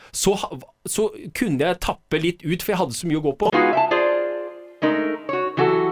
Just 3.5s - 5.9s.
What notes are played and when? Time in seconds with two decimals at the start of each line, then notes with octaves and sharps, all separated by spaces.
3.52 G#3 B3 D#4 F4 F#4 G#4
3.73 E5 G5 A5
3.91 F4 G#4 C5 D5
4.82 G#3 A3 D#4 A#4
5.29 F#4 C#5
5.57 E3 F#3 F#4 G4 A4